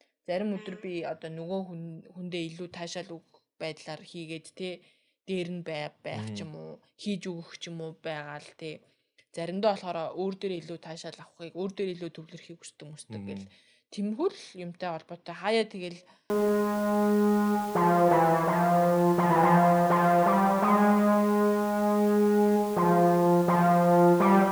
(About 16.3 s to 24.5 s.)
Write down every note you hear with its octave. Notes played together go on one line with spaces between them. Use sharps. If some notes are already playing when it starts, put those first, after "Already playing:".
Already playing: G#3
F3
E3
F3
F3
E3
F3
F3
G3
G#3
F3
F3
G3